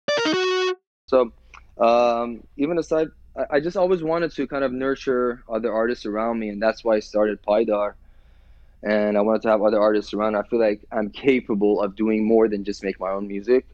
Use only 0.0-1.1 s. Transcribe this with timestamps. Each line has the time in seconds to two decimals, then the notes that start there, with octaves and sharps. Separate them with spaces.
0.09 D5
0.17 A#4
0.25 D#4
0.34 F#4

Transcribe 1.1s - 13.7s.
So, um, even aside, I, I just always wanted to kind of nurture other artists around me, and that's why I started Paidar and I wanted to have other artists around. I feel like I'm capable of doing more than just make my own music.